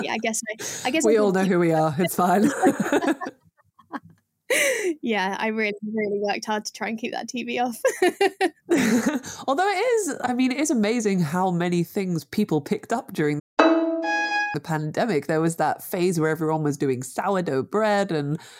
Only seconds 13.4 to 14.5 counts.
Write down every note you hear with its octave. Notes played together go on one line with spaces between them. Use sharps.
D#4 E4 E5
G#5